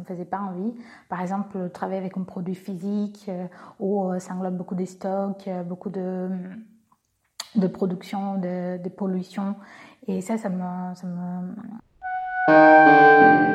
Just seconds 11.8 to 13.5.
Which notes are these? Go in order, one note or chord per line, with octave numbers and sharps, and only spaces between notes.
F#5
D#3 G5
D3
F1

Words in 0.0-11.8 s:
me faisait pas envie. Par exemple, travailler avec un produit physique où ça englobe beaucoup de stocks, beaucoup de de production, de, pollution. Et ça, ça me, ça me